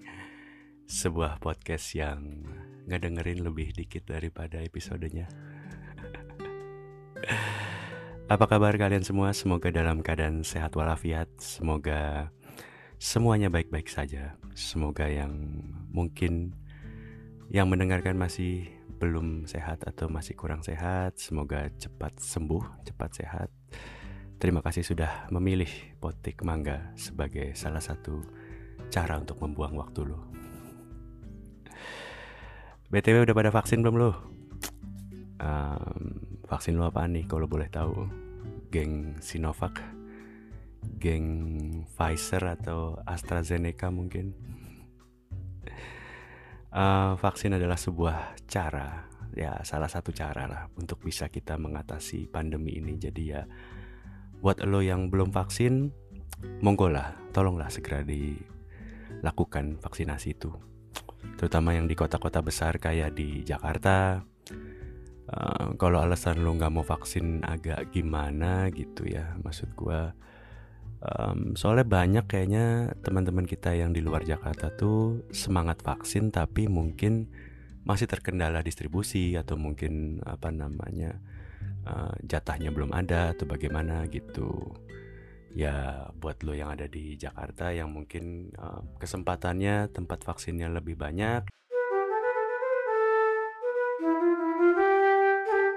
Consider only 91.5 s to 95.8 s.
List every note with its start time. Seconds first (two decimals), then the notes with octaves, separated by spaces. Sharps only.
91.71 B4
91.90 G4
92.09 A4
92.22 B4
92.34 A4
92.47 B4
92.60 C5
92.73 B4
92.85 A4
93.62 B4
93.75 B4
94.00 E4
94.19 F4
94.38 E4
94.57 F4
94.76 G4
95.46 A4
95.52 G4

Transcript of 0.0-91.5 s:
Sebuah podcast yang ngedengerin lebih dikit daripada episodenya. Apa kabar kalian semua? Semoga dalam keadaan sehat walafiat. Semoga semuanya baik-baik saja. Semoga yang mungkin yang mendengarkan masih belum sehat atau masih kurang sehat, semoga cepat sembuh, cepat sehat. Terima kasih sudah memilih potik mangga sebagai salah satu cara untuk membuang waktu lo. BTW udah pada vaksin belum lo? Um, vaksin lo apa nih kalau boleh tahu? Geng Sinovac, geng Pfizer atau AstraZeneca mungkin? Uh, vaksin adalah sebuah cara ya salah satu cara lah untuk bisa kita mengatasi pandemi ini. Jadi ya buat lo yang belum vaksin monggo lah tolonglah segera dilakukan vaksinasi itu. Terutama yang di kota-kota besar kayak di Jakarta. Uh, kalau alasan lo nggak mau vaksin agak gimana gitu ya maksud gue Um, soalnya banyak kayaknya teman-teman kita yang di luar Jakarta tuh semangat vaksin tapi mungkin masih terkendala distribusi atau mungkin apa namanya uh, jatahnya belum ada atau bagaimana gitu. Ya buat lo yang ada di Jakarta yang mungkin uh, kesempatannya tempat vaksinnya lebih banyak